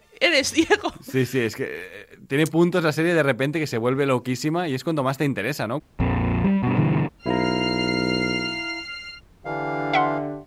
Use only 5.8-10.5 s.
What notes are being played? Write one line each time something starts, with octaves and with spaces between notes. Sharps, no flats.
A#1 F2
G3
G2 B2
G2 B2 D3 E3
B1 E4 F5 A#5 F6 C7
D3 E3 D4 G4 F5
E5 F#5 C6